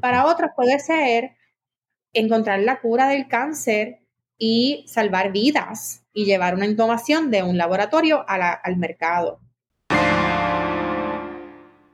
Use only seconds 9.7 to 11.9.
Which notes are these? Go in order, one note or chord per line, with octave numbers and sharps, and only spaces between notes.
D2 G#2 F3 D4 F4 C7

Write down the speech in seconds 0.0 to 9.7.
Para otros puede ser encontrar la cura del cáncer y salvar vidas y llevar una innovación de un laboratorio a la, al mercado.